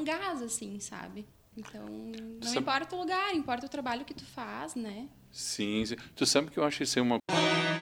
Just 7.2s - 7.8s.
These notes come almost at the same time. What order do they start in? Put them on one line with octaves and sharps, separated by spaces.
F#3 E3 D#4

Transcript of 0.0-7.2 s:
gás assim, sabe? Então não Sabe... importa o lugar, importa o trabalho que tu faz, né? Sim, sim. Tu sabe que eu acho isso é uma